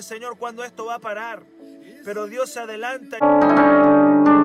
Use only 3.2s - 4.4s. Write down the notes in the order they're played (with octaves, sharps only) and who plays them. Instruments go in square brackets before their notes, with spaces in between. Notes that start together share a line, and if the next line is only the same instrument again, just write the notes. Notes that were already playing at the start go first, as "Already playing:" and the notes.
Already playing: [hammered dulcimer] D3 C4 C#4
G3 D#4
E4
C#4 D#4
D3
G#3 D4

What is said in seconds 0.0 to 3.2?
Señor, cuándo esto va a parar. Pero Dios se adelanta